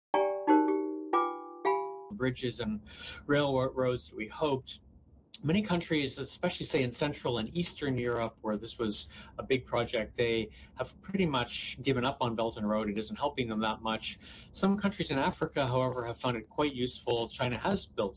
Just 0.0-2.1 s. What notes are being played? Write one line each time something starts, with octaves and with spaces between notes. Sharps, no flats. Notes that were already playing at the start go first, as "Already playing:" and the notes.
G4 D5 G5 G#5 A#5 C#6
D#4 F#4 G4 A#4 C5
G4
F4 B4 G5 G#5 D6
G4 F5 G#5 B5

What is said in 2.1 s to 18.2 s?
bridges and railroads that we hoped. Many countries, especially say in Central and Eastern Europe, where this was a big project, they have pretty much given up on Belt and Road. It isn't helping them that much. Some countries in Africa, however, have found it quite useful. China has built